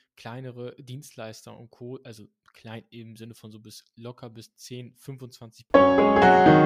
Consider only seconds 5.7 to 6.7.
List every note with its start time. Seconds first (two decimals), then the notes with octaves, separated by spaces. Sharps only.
5.74 F#2 F#3 C#4 C#5
5.98 G#3 G#4
6.16 G#4
6.22 F#3 F#4
6.46 D#3 F#3 D#4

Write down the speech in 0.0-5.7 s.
kleinere Dienstleister und Co., also klein im Sinne von so bis locker bis 10, 25